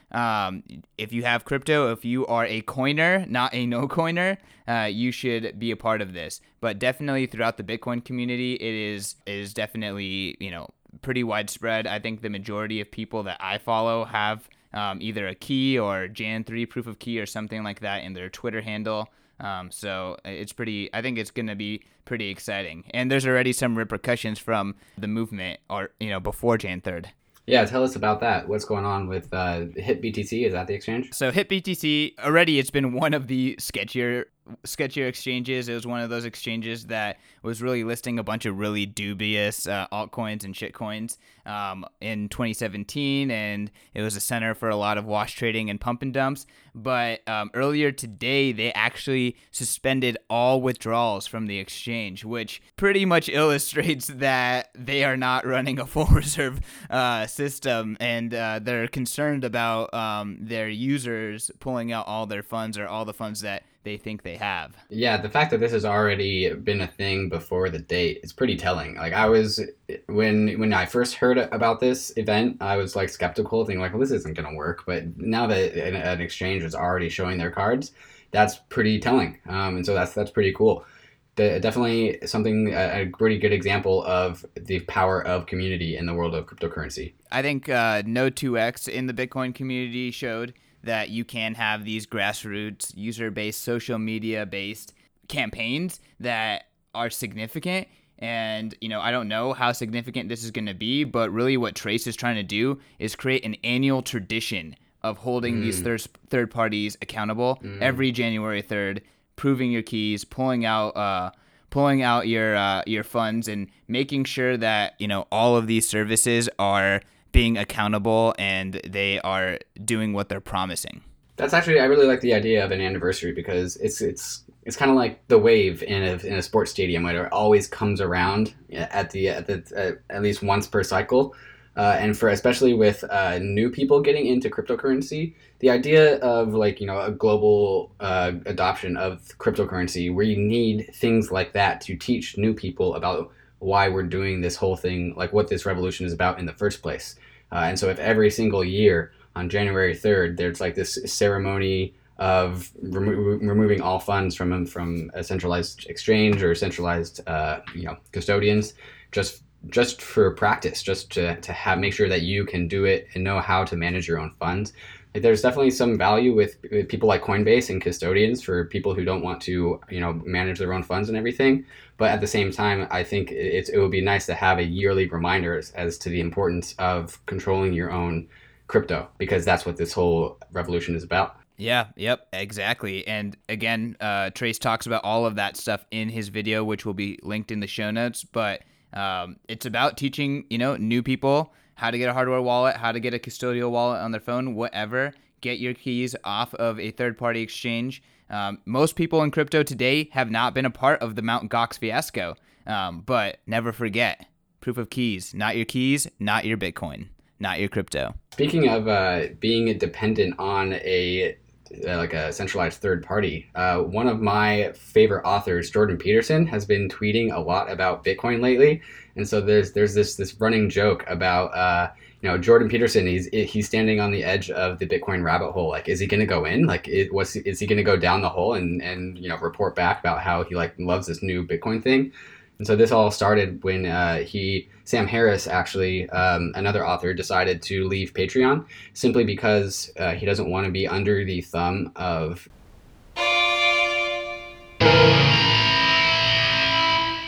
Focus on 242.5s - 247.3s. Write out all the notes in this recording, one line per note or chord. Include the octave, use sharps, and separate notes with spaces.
F4 D5
A2 C#3 E3 A#4
E4 A#5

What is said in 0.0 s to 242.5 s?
Um, if you have crypto, if you are a coiner, not a no coiner, uh, you should be a part of this. But definitely throughout the Bitcoin community, it is is definitely you know pretty widespread. I think the majority of people that I follow have um, either a key or Jan3 proof of key or something like that in their Twitter handle. Um, so it's pretty, I think it's going to be pretty exciting. And there's already some repercussions from the movement or, you know, before Jan 3rd. Yeah, tell us about that. What's going on with uh, HitBTC? Is that the exchange? So HitBTC already it's been one of the sketchier sketchier exchanges. It was one of those exchanges that was really listing a bunch of really dubious uh, altcoins and shitcoins um, in 2017, and it was a center for a lot of wash trading and pump and dumps. But um, earlier today, they actually suspended all withdrawals from the exchange, which pretty much illustrates that they are not running a full reserve uh, system, and uh, they're concerned about um, their users pulling out all their funds or all the funds that they think they have. Yeah, the fact that this has already been a thing before the date is pretty telling. Like I was when when I first heard about this event, I was like skeptical, thinking like, well, this isn't going to work. But now that an, an, exchange is already showing their cards, that's pretty telling. Um, and so that's that's pretty cool. The, definitely something a, a, pretty good example of the power of community in the world of cryptocurrency. I think uh, No2x in the Bitcoin community showed that you can have these grassroots, user based, social media based campaigns that are significant. And, you know, I don't know how significant this is going to be, but really what Trace is trying to do is create an annual tradition of holding mm. these third, third parties accountable mm. every January 3rd, proving your keys, pulling out, uh, pulling out your uh, your funds and making sure that you know all of these services are being accountable and they are doing what they're promising. That's actually I really like the idea of an anniversary because it's it's it's kind of like the wave in a in a sports stadium where it always comes around at the at the at least once per cycle. Uh, and for especially with uh, new people getting into cryptocurrency, the idea of like you know a global uh, adoption of cryptocurrency, where you need things like that to teach new people about why we're doing this whole thing, like what this revolution is about in the first place. Uh, and so, if every single year on January 3rd, there's like this ceremony of remo- removing all funds from from a centralized exchange or centralized, uh, you know, custodians, just just for practice, just to, to have make sure that you can do it and know how to manage your own funds there's definitely some value with, with, people like Coinbase and custodians for people who don't want to, you know, manage their own funds and everything. But at the same time, I think it's, it would be nice to have a yearly reminder as, as to the importance of controlling your own crypto because that's what this whole revolution is about. Yeah, yep, exactly. And again, uh, Trace talks about all of that stuff in his video, which will be linked in the show notes. But um, it's about teaching, you know, new people how to get a hardware wallet, how to get a custodial wallet on their phone, whatever. Get your keys off of a third party exchange. Um, most people in crypto today have not been a part of the Mt. Gox fiasco, um, but never forget proof of keys, not your keys, not your Bitcoin, not your crypto. Speaking of uh, being dependent on a uh, like a centralized third party. Uh, one of my favorite authors, Jordan Peterson, has been tweeting a lot about Bitcoin lately, and so there's there's this this running joke about uh, you know Jordan Peterson. He's he's standing on the edge of the Bitcoin rabbit hole. Like, is he going to go in? Like, it, was is he going to go down the hole and and you know report back about how he like loves this new Bitcoin thing? And so this all started when uh, he, Sam Harris, actually, um, another author, decided to leave Patreon simply because uh, he doesn't want to be under the thumb of